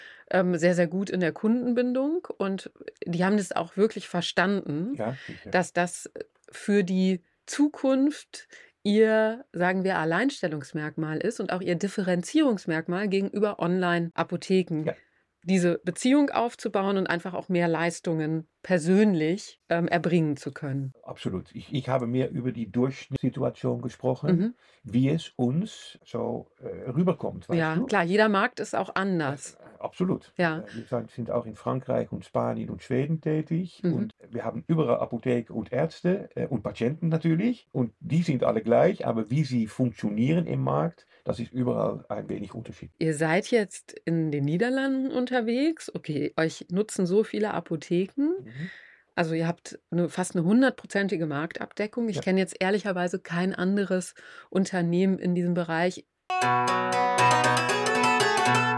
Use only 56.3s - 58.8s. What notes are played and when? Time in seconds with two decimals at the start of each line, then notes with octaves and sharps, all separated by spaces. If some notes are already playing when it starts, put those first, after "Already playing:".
Already playing: F#4
56.42 B2
56.68 F#3
56.92 B3
57.18 B2 E4
57.31 D#4
57.44 B2 D#4
57.57 E4
57.69 F#3 G#4
57.86 A4
57.95 B3
58.03 A4
58.20 A3 G#4
58.37 F#4
58.45 B2
58.55 A4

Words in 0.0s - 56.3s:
ähm, sehr, sehr gut in der Kundenbindung und die haben das auch wirklich verstanden, ja, dass das für die Zukunft ihr, sagen wir, Alleinstellungsmerkmal ist und auch ihr Differenzierungsmerkmal gegenüber Online-Apotheken. Ja. Diese Beziehung aufzubauen und einfach auch mehr Leistungen persönlich ähm, erbringen zu können. Absolut. Ich, ich habe mehr über die Durchschnittssituation gesprochen, mhm. wie es uns so äh, rüberkommt. ja, du? klar, jeder Markt ist auch anders. Äh, absolut. Ja. Äh, wir sind auch in Frankreich und Spanien und Schweden tätig mhm. und wir haben überall Apotheken und Ärzte äh, und Patienten natürlich und die sind alle gleich, aber wie sie funktionieren im Markt, das ist überall ein wenig unterschiedlich. Ihr seid jetzt in den Niederlanden unterwegs. Okay, euch nutzen so viele Apotheken. Mhm. Mhm. Also ihr habt eine, fast eine hundertprozentige Marktabdeckung. Ich ja. kenne jetzt ehrlicherweise kein anderes Unternehmen in diesem Bereich